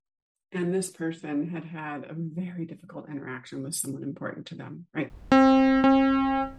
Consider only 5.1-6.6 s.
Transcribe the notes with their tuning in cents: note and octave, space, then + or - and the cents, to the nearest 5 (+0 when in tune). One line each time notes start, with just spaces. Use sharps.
C4 +25
C4 +45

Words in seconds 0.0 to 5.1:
And this person had had a very difficult interaction with someone important to them right